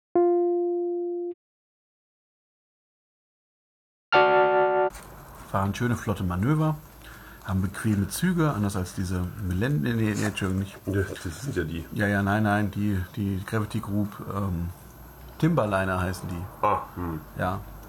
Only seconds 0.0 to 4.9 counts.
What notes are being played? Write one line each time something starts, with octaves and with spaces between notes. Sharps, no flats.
F4
F#4 D5 F#5 A5 F6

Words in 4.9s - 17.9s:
fahren schöne flotte Manöver, haben bequeme Züge, anders als diese Millennium, nee, nee, Entschuldigung, nicht. Das sind ja die. Ja, ja, nein, nein, die, die Gravity Group, ähm, Timberliner heißen die. Ah, hm. Ja,